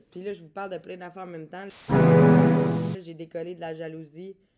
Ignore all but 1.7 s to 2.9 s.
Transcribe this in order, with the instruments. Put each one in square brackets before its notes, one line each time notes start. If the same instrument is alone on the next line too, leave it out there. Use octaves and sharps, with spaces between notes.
[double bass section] A#2 C#3 E3 G3 G#3 B3